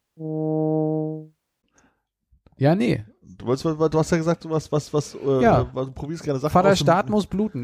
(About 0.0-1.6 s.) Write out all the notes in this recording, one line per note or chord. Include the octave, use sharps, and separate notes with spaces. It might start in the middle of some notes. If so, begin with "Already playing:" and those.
D#3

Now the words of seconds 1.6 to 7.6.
Ja, nee. Du, wolltest, du hast ja gesagt, du was, was, was, äh, Ja. was, du probierst gerne Sachen Vater Staat muss bluten.